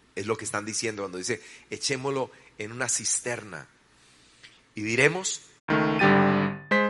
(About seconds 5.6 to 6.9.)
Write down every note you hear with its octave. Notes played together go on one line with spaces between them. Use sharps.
C#2 D#3 A3
G#1 D3 G3 G4 A6 D#7
G#3 C5 B6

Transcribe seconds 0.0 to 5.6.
es lo que están diciendo cuando dice, echémoslo en una cisterna. Y diremos,